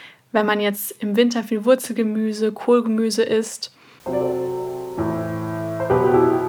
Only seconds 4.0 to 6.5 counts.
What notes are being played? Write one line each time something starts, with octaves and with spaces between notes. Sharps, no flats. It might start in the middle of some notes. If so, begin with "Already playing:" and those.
C3 F#3 C5
D5
A4 C5
A2 E3
C5
B2 F#3 G4 B4
E4 G4